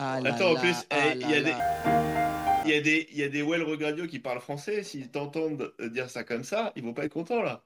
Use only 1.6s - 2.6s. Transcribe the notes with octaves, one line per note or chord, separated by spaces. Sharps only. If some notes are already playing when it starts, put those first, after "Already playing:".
Already playing: D#2 A#3 F5 G6
D#2 D#3 A#3 F5
F5
G5